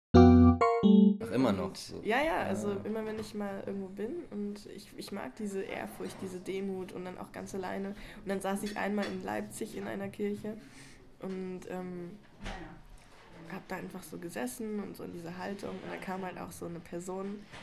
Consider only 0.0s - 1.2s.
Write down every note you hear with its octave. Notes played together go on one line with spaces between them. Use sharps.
F2 B3 F#4 F5 G5 D6
A#4 F5 C6 C#6
G3 A3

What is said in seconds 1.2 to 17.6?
Ach, immer noch so? Ja, ja, also Ja. immer wenn ich mal irgendwo bin und ich, ich mag diese Ehrfurcht, diese Demut und dann auch ganz alleine. Und dann saß ich einmal in Leipzig in einer Kirche und ähm, habe da einfach so gesessen und so in dieser Haltung und da kam halt auch so eine Person